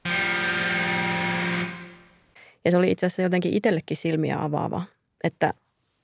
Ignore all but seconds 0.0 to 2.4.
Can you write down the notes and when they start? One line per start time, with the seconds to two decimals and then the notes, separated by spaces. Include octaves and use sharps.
0.06 F3 G3